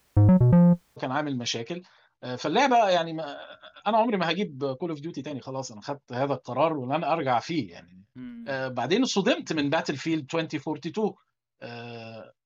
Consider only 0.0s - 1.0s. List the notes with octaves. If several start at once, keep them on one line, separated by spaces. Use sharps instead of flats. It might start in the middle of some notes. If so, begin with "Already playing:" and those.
G#2
F#3
B2
F3